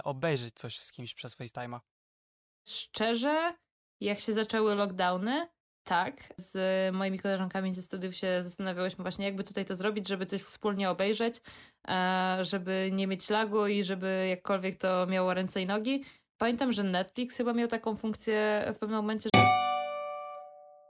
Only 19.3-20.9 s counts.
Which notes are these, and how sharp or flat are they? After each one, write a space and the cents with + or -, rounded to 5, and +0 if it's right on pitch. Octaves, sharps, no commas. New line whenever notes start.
D5 +0 F#5 +0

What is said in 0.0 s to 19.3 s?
obejrzeć coś z kimś przez FaceTime'a? Szczerze, jak się zaczęły lockdowny, tak, z moimi koleżankami ze studiów się zastanawiałyśmy właśnie, jakby tutaj to zrobić, żeby coś wspólnie obejrzeć, e, żeby nie mieć lagu i żeby jakkolwiek to miało ręce i nogi. Pamiętam, że Netflix chyba miał taką funkcję w pewnym momencie,